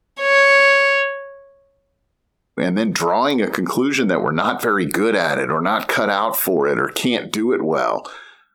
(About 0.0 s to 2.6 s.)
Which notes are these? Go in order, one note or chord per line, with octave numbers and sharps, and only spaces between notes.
C#5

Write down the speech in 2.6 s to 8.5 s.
and then drawing a conclusion that we're not very good at it or not cut out for it or can't do it well,